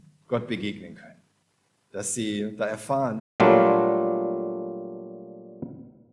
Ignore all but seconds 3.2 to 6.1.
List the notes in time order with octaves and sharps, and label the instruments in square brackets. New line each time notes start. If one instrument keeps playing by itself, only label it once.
[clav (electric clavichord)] A#2 F#3 G3 A3 D4 F4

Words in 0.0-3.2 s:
Gott begegnen können. Dass sie da erfahren,